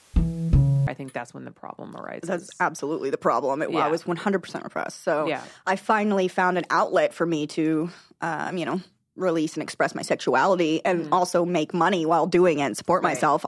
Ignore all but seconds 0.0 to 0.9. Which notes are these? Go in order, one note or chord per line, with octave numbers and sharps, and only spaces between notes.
E3
C#3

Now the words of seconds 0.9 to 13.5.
I think that's when the problem arises. That's absolutely the problem. It, Yeah. I was 100% repressed. So Yeah. I finally found an outlet for me to, um, you know, release and express my sexuality and mm-hmm. also make money while doing it and support myself.